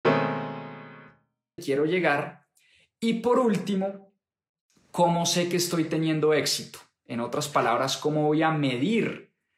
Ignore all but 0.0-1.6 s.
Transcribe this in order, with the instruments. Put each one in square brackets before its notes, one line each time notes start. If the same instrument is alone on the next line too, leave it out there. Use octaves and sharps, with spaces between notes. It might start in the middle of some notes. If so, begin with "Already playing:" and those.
[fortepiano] B2 D#3 G#3 A3 C4 C#4